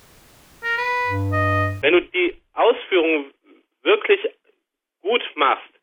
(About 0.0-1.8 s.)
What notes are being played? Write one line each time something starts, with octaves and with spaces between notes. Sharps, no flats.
A#4
B4
G2
D#5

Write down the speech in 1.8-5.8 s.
Wenn du die Ausführung wirklich gut machst,